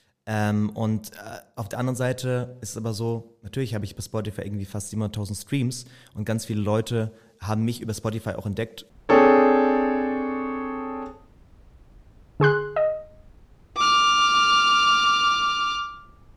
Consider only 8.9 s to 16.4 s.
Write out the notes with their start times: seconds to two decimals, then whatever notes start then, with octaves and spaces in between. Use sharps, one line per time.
9.09 C4 D4 G#4 A4 C#5
12.40 D3 G#4 C6 F#6
12.76 D#5
13.77 D6 F6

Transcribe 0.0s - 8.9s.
Ähm, und äh, auf der anderen Seite ist es aber so, natürlich habe ich bei Spotify irgendwie fast 700.000 Streams und ganz viele Leute haben mich über Spotify auch entdeckt